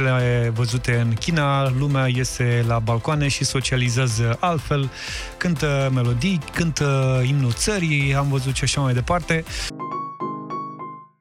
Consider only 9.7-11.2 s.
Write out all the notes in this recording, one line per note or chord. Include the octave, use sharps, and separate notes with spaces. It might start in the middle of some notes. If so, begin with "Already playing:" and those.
Already playing: C3 D#3 G#3
C6
C#6
C3 D#3 G#3 C6
C#6
C6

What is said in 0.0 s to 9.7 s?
le văzute în China, lumea iese la balcoane și socializează altfel. Cântă melodii, cântă imnul țării, am văzut și așa mai departe.